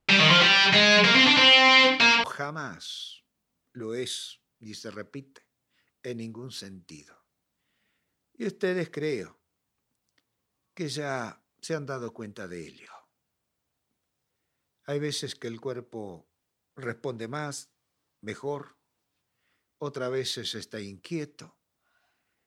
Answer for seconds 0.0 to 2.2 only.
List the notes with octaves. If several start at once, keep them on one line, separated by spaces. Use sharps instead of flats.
G3
D#3
F3
G3
G#3
A#3
C4
D4
C4
A#3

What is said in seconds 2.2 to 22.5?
jamás lo es y se repite en ningún sentido. Y ustedes creo que ya se han dado cuenta de ello. Hay veces que el cuerpo responde más, mejor, otras veces está inquieto.